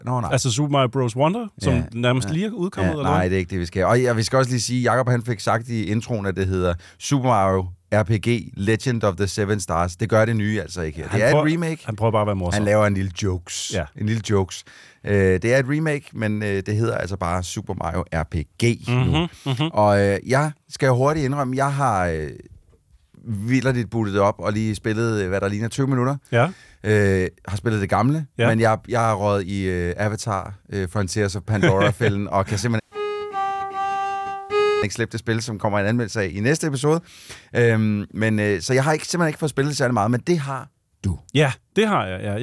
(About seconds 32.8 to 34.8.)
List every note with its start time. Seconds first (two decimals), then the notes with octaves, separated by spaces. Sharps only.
32.94 G#4
33.33 G4
33.73 G4
34.52 G#4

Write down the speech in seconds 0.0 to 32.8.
Nå, nej. Altså Super Mario Bros. Wonder, som Ja, nærmest ja, lige er udkommet, ja, eller Nej, hvad? det er ikke det, vi skal. Og ja, vi skal også lige sige, Jacob han fik sagt i introen, at det hedder Super Mario RPG Legend of the Seven Stars. Det gør det nye altså ikke her. Han Det er prøver- et remake. Han prøver bare at være morsom. Han laver en lille jokes. Ja. En lille jokes. Øh, det er et remake, men øh, det hedder altså bare Super Mario RPG Mhm, nu. Mm-hmm. Og øh, jeg skal hurtigt indrømme, jeg har øh, vildt bootet op og lige spillet, øh, hvad der ligner 20 minutter. Ja. Øh, har spillet det gamle, Ja. men jeg, jeg har røget i øh, Avatar, øh, Frontiers of Pandora-fælden, og kan simpelthen